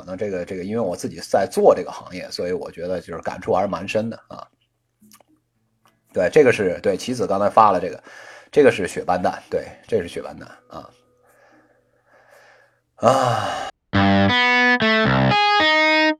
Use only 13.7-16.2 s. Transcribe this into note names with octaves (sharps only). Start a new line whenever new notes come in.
G2
B3
A3
C2
G#4
D#4